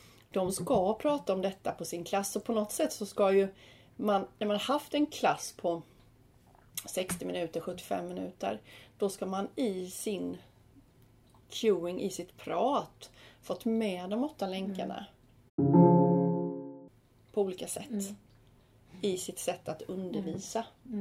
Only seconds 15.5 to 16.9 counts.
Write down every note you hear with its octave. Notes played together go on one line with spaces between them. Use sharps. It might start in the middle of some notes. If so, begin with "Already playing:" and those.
C#3
C#3 F3